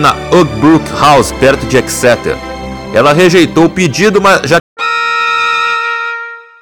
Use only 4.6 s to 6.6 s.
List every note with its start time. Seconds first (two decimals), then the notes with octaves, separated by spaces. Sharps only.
4.79 A#4 D#6 E6